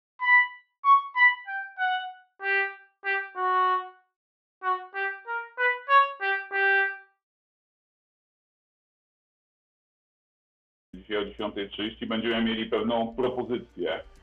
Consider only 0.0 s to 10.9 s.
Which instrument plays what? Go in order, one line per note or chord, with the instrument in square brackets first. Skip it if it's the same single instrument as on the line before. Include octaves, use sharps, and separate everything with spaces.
[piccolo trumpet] B5
C#6
B5
G5
F#5
G4
G4
F#4
F#4
G4
A#4
B4
C#5
G4
G4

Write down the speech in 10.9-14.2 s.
Dzisiaj o 10.30 będziemy mieli pewną propozycję